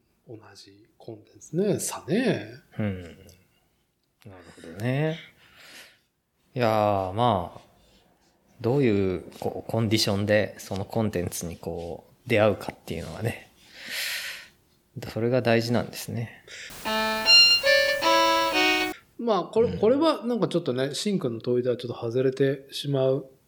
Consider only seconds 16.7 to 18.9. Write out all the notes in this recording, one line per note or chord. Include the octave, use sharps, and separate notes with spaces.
A3
F6
C#5 D5
E4 C#5
D#4 F#4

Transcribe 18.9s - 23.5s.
まあ、これ、これはなんかちょっとね、シンクの問いではちょっと外れてしまう